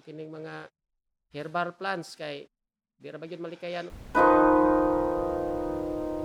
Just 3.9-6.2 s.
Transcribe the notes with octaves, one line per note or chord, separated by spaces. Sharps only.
D#3 F3 D#4 B4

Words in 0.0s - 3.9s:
kining mga herbal plants kay di ra ba gyud malikayan